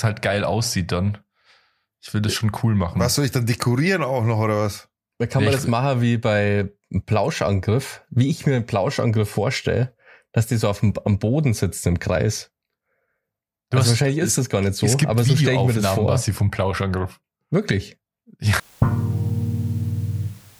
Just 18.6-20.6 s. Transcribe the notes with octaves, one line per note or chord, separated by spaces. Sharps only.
G2 A#2 D#3 A#3